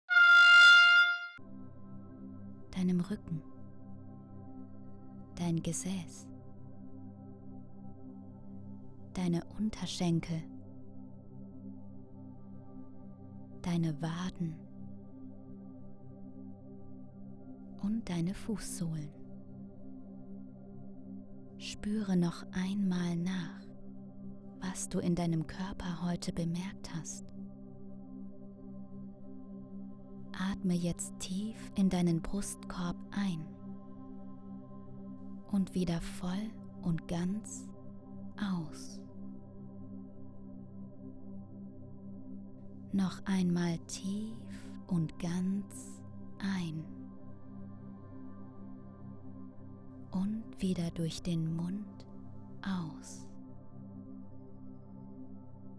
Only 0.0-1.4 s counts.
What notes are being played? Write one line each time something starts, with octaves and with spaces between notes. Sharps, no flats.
F5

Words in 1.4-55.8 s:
deinem Rücken, dein Gesäß, deine Unterschenkel, deine Waden, und deine Fußsohlen. Spüre noch einmal nach, was du in deinem Körper heute bemerkt hast. Atme jetzt tief in deinen Brustkorb ein und wieder voll und ganz aus. Noch einmal tief und ganz ein und wieder durch den Mund aus.